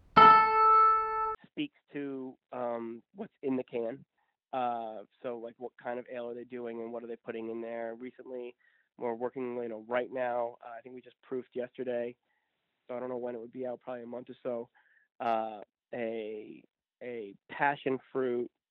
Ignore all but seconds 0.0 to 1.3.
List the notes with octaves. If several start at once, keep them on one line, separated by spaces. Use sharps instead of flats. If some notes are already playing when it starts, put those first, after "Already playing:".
A4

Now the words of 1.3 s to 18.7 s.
speaks to um, what's in the can. Uh, so like what kind of ale are they doing and what are they putting in there? Recently, we're working, you know, right now. Uh, I think we just proofed yesterday, so I don't know when it would be out, probably a month or so. A a passion fruit